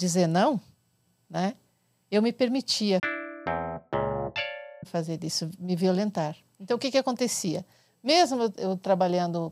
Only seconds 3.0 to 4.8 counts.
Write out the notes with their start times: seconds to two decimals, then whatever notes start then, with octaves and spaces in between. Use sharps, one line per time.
3.03 D4 E4
3.47 E2 C4
3.93 C#2 A#2
4.36 C#5 D5 F5 A5